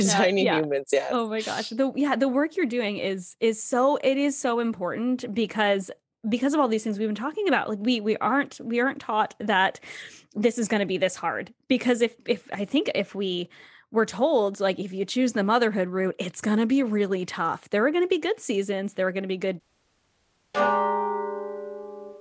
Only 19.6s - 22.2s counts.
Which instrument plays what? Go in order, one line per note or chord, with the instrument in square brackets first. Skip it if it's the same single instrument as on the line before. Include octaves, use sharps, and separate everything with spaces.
[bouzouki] G#3 D4 G4 A#5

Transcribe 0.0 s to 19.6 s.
that, tiny yeah. humans. Yeah. Oh my gosh. The yeah the work you're doing is is so it is so important because because of all these things we've been talking about like we we aren't we aren't taught that this is going to be this hard because if if i think if we were told like if you choose the motherhood route it's going to be really tough there are going to be good seasons there are going to be good